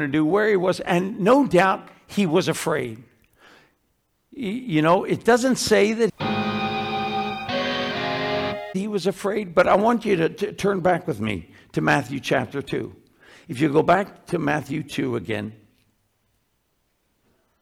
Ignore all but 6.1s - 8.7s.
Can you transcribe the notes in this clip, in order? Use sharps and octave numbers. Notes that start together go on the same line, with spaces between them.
G#1 C#2 A2 G#3 G5 D#6
G#3 B3 F#4 C#5 G6
C3 G#4 D#5 F5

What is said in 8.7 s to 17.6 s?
he was afraid, but I want you to, turn back with me to Matthew chapter 2. If you go back to Matthew 2 again,